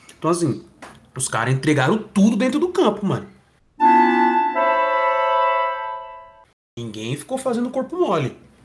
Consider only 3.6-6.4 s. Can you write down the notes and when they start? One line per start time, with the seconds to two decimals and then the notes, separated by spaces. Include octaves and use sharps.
3.80 B3 C#4 D4 E4 F4 A5
4.56 C5 C#5 E5 A5 B5